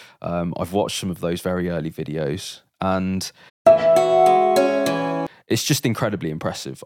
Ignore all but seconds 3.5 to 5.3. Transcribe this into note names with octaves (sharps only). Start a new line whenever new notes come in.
E3 E5
F#4
G#3
C#4
E3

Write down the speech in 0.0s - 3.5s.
Um, I've watched some of those very early videos, and